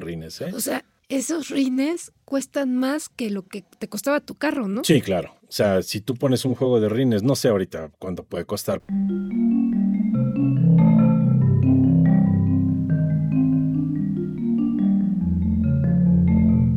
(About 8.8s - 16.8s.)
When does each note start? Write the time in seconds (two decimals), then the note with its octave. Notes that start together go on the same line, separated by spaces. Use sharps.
8.89 G3
9.09 F4
9.31 A#3
9.51 C#4
9.73 G3
9.94 A3
10.14 C3
10.36 C#4
10.57 E3
10.78 A3
10.99 C3
11.21 G3
11.42 G2
11.63 C4
11.84 E3
12.06 G3
12.27 G2
12.47 C4
12.69 D#3
12.90 D#3
13.10 G#3
13.32 C4
13.53 D#3
13.75 D4
13.96 G3
14.17 F4
14.38 A#3
14.58 D4
14.79 G3
15.01 F3
15.21 E2
15.42 A3
15.64 C#3
15.84 F3
16.06 E2
16.28 A3
16.49 B2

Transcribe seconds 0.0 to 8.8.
rines. ¿eh? O sea, esos rines cuestan más que lo que te costaba tu carro, ¿no? Sí, claro. O sea, si tú pones un juego de rines, no sé ahorita cuánto puede costar,